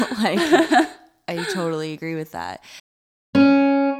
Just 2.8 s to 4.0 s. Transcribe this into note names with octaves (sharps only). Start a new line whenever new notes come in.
C#4